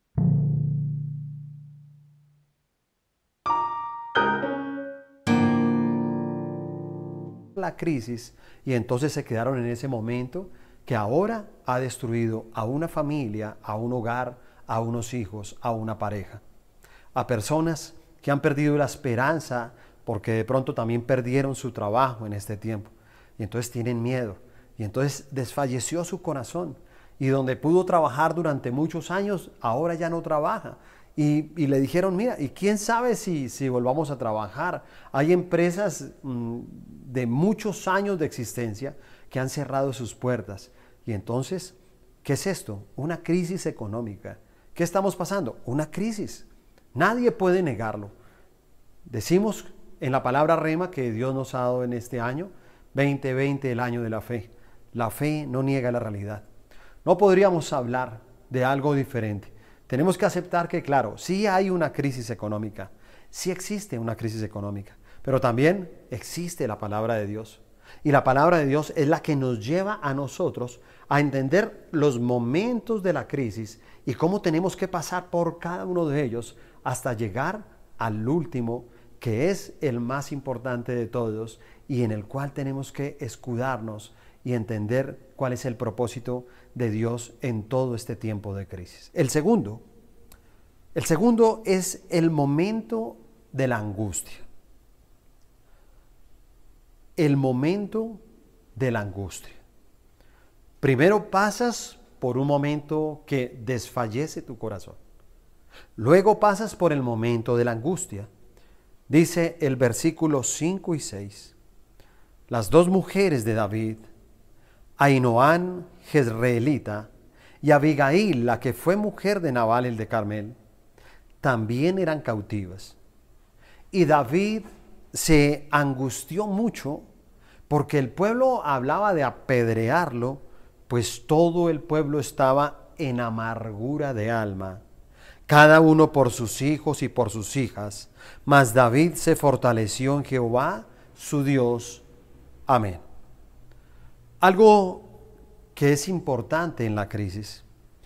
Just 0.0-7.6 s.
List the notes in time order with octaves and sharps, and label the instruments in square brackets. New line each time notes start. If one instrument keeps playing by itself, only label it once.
[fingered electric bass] A#2 D3 F3 A3
[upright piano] A#5 D6
C#2 A#4 D#6 F#6 G6 G7
C#4
[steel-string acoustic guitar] A2 D3 F3 A#3 D5